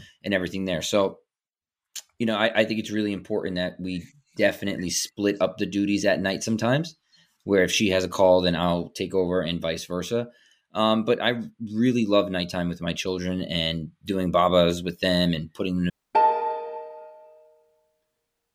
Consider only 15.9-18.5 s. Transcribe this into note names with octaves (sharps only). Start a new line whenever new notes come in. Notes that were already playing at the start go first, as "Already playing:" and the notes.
A#4 D#5 A5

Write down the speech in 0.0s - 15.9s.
and everything there. So you know, I, I think it's really important that we definitely split up the duties at night sometimes, where if she has a call, then I'll take over and vice versa. Um, but I really love nighttime with my children and doing babas with them and putting them to